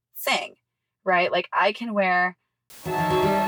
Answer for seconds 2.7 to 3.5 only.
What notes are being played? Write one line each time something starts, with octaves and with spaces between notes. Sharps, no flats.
F#3 D#4 G#4 C#5 E5 A5
F3
F#3
G3